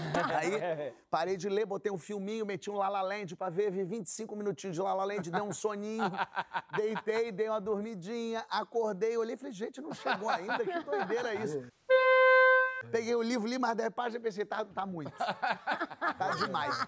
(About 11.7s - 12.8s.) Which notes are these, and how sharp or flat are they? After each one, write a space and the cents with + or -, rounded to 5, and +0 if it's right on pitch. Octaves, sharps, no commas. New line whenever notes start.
C5 -20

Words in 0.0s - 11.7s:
Aí parei de ler, botei um filminho, meti um Lala Land pra ver, vi 25 minutinhos de Lala Land, dei um soninho, deitei, dei uma dormidinha, acordei, olhei e falei, gente, não chegou ainda, que doideira isso.